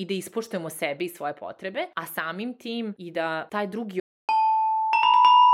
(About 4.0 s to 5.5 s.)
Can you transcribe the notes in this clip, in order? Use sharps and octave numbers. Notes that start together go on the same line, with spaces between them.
A5
A#5
B5
B5
B5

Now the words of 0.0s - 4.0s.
da ispoštujemo sebe i svoje potrebe, a sam samim tim i da taj drugi